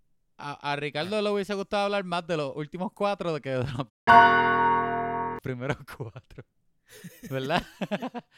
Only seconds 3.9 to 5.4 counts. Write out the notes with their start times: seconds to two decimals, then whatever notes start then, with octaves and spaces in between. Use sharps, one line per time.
4.07 E1 F5 A#5 C#6 F#6